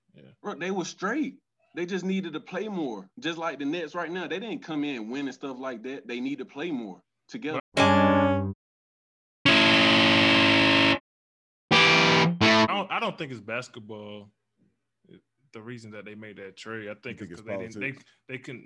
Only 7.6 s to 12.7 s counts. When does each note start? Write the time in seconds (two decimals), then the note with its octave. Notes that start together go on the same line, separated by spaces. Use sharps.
7.77 G2 G#3 C#4 D4 G#5
9.46 C#4 E4
11.72 E3 G4
12.41 A2 A3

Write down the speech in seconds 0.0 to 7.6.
Yeah. bro, they were straight. They just needed to play more, just like the Nets right now. They didn't come in and win and stuff like that. They need to play more But together.